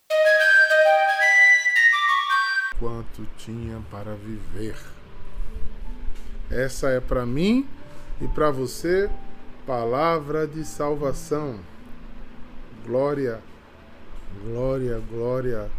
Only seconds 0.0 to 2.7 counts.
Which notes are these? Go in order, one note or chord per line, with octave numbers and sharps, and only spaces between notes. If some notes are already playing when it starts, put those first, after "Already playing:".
D#5
G#6
G6
D#5
G5
G#6
B6
A#6
D6
C#6
G6